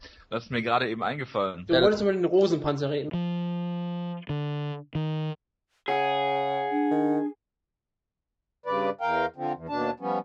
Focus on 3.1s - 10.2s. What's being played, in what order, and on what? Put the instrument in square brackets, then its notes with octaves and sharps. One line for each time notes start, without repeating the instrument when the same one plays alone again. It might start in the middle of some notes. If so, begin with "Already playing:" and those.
[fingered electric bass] F3
D3
D#3
[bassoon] C#3 [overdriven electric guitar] G#4 [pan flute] F#5
[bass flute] D4
[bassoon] D#3
[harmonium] G2 C#3 B4 D5
E2 A#4 F5 G5
D3 F3 C4
E2
D#2 B2 D4 A5
F3 G3 B3 C#4